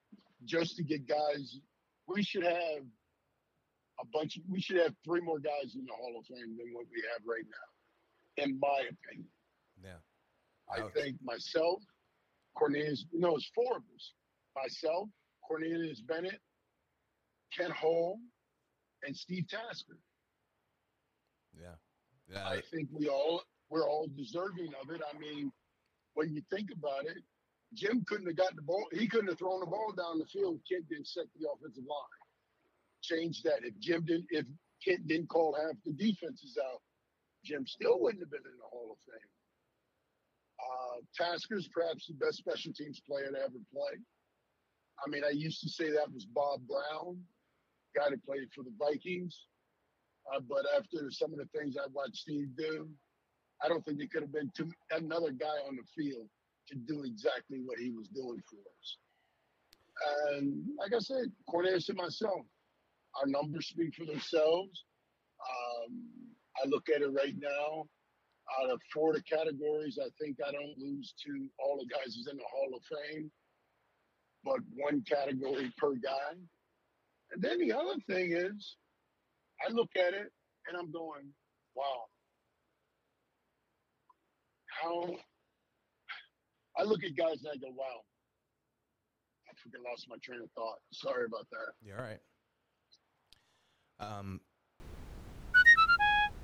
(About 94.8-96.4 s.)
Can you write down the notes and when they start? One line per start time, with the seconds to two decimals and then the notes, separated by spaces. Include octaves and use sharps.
95.54 F#6
95.66 A#6
95.77 E6
95.88 F6
95.99 G#5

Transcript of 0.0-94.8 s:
just to get guys, we should have a bunch. Of, we should have three more guys in the Hall of Fame than what we have right now, in my opinion. Yeah. I Ouch. think myself, Cornelius, no, it's four of us. Myself, Cornelius Bennett, Kent Hull, and Steve Tasker. Yeah. Yeah. I think we all we're all deserving of it. I mean, when you think about it, Jim couldn't have got the ball. He couldn't have thrown the ball down the field. Kent didn't set the offensive line. Change that. If Jim didn't, if Kent didn't call half the defenses out, Jim still wouldn't have been in the Hall of Fame. Uh, Tasker's perhaps the best special teams player to ever play. I mean, I used to say that was Bob Brown, guy that played for the Vikings. Uh, but after some of the things I watched Steve do, I don't think there could have been too, another guy on the field to do exactly what he was doing for us. And like I said, Cornelius and myself, our numbers speak for themselves. Um, I look at it right now. Out of four of the categories, I think I don't lose to all the guys who's in the Hall of Fame, but one category per guy. And then the other thing is, I look at it and I'm going, wow. How I look at guys and I go, wow. I freaking lost my train of thought. Sorry about that. You're all right. Um,